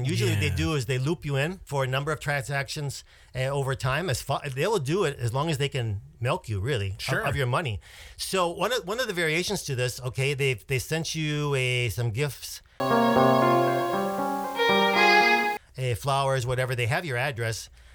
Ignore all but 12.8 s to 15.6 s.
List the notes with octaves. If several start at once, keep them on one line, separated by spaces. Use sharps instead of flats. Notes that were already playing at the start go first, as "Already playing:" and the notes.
Already playing: C3 C#5
A#3
C3
F4
C5
G3
C#4
C5
A#4
G3
F4 G#4
A#3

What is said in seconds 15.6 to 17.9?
a flowers, whatever. They have your address,